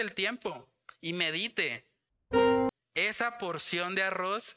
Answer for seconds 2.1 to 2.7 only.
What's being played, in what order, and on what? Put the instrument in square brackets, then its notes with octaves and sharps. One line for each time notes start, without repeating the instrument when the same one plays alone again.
[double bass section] C4 [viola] A#4